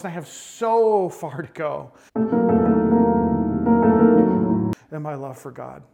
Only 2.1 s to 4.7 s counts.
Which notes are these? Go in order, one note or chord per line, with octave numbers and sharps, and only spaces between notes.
C3 A3 A4
F#3 A#3 A#4
E2 A3 A4
D#3 A3 A4
C3
A#3 A#4
F#3
E2
D#3
C3
F#3 A#3 A#4
E2 A3 A4
D#3 A#3 A#4
F#3
A2
A2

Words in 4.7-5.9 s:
in my love for God.